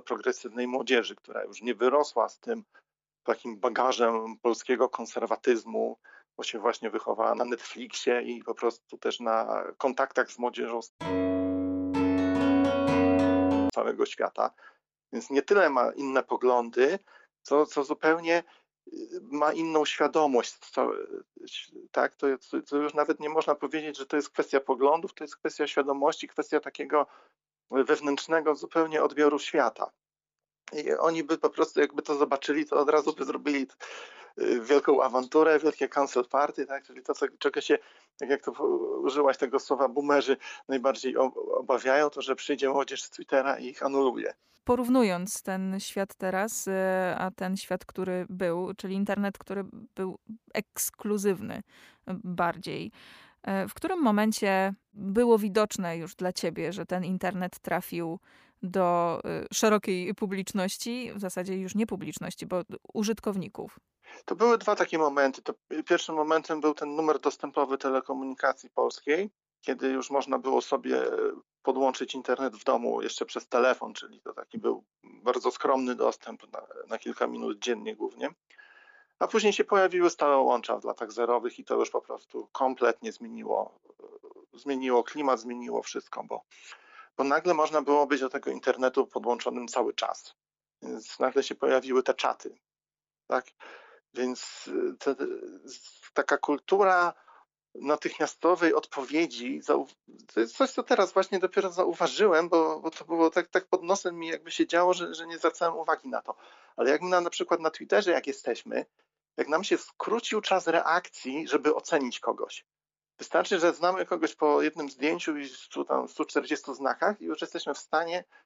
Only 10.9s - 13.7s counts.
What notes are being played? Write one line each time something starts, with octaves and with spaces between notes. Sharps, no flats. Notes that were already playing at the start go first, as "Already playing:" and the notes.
F#2 E3 E4
F#2 E3 A4
F#4
B3
C#4
C#4
F#2 E3 B3
B3
A3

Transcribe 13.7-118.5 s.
całego świata. Więc nie tyle ma inne poglądy, co, co zupełnie ma inną świadomość. Tak, to, to już nawet nie można powiedzieć, że to jest kwestia poglądów, to jest kwestia świadomości, kwestia takiego wewnętrznego zupełnie odbioru świata. I oni by po prostu, jakby to zobaczyli, to od razu by zrobili wielką awanturę, wielkie cancel party, tak? czyli to, co, czego się, tak jak to użyłaś tego słowa, boomerzy najbardziej obawiają, to że przyjdzie młodzież z Twittera i ich anuluje. Porównując ten świat teraz, y, a ten świat, który był, czyli internet, który był ekskluzywny bardziej, y, w którym momencie było widoczne już dla ciebie, że ten internet trafił do y, szerokiej publiczności, w zasadzie już nie publiczności, bo użytkowników? To były dwa takie momenty. To pierwszym momentem był ten numer dostępowy telekomunikacji polskiej, kiedy już można było sobie podłączyć internet w domu jeszcze przez telefon, czyli to taki był bardzo skromny dostęp na, na kilka minut dziennie głównie. A później się pojawiły stałe łącza w latach zerowych i to już po prostu kompletnie zmieniło, zmieniło klimat, zmieniło wszystko, bo bo nagle można było być do tego internetu podłączonym cały czas. Więc nagle się pojawiły te czaty. Tak? Więc y, te, taka kultura natychmiastowej odpowiedzi, to jest coś, co teraz właśnie dopiero zauważyłem, bo, bo to było tak, tak pod nosem mi jakby się działo, że, że nie zwracałem uwagi na to. Ale jak na, na przykład na Twitterze, jak jesteśmy, jak nam się skrócił czas reakcji, żeby ocenić kogoś, Wystarczy, że znamy kogoś po jednym zdjęciu i tam 140 znakach i już jesteśmy w stanie